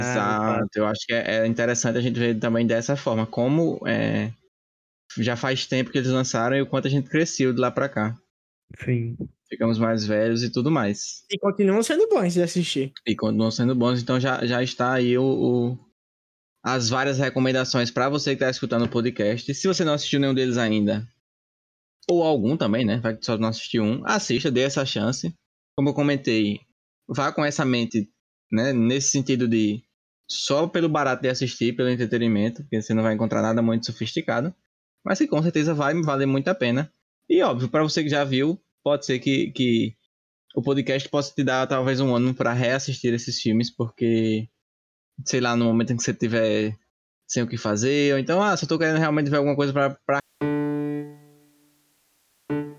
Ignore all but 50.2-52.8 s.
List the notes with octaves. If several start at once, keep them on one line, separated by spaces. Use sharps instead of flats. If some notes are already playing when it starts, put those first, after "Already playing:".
D3
D3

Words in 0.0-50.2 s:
Exato. Eu acho que é, é interessante a gente ver também dessa forma. Como é, já faz tempo que eles lançaram e o quanto a gente cresceu de lá pra cá. Sim. Ficamos mais velhos e tudo mais. E continuam sendo bons de assistir. E continuam sendo bons, então já, já está aí o, o- as várias recomendações pra você que tá escutando o podcast. Se você não assistiu nenhum deles ainda, ou algum também, né? Vai que só não assistiu um, assista, dê essa chance. Como eu comentei, vá com essa mente, né? Nesse sentido de só pelo barato de assistir, pelo entretenimento, porque você não vai encontrar nada muito sofisticado, mas que com certeza vai valer muito a pena. E óbvio, pra você que já viu, pode ser que, que o podcast possa te dar talvez um ano pra reassistir esses filmes, porque, sei lá, no momento em que você tiver sem o que fazer, ou então, ah, eu tô querendo realmente ver alguma coisa pra